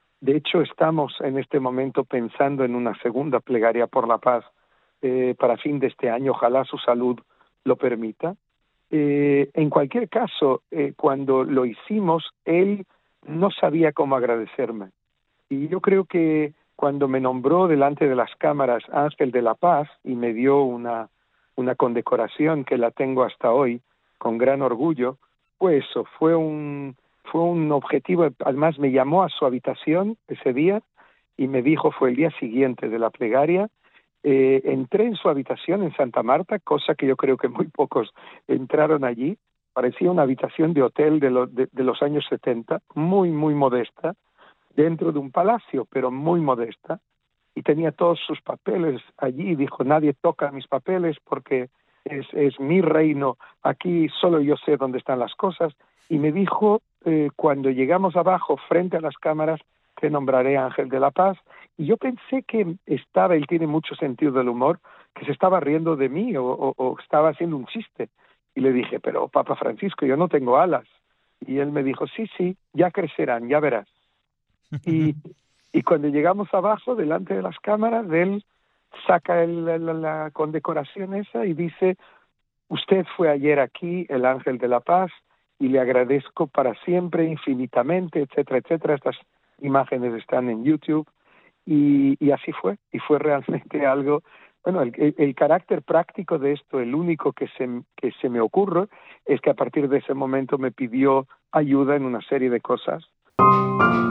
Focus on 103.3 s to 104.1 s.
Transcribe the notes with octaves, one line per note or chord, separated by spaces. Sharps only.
C3 G3 C6 D#6
A#2 F3 D6 F6
D6